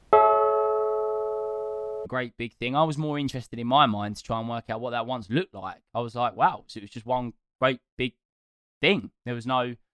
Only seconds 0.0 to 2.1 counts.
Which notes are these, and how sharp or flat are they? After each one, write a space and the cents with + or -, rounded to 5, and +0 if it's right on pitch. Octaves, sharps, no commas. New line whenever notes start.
A4 -40 C#5 +0 E5 -15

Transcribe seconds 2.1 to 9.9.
great big thing. I was more interested in my mind to try and work out what that once looked like. I was like, wow, so it was just one great big thing. There was no. If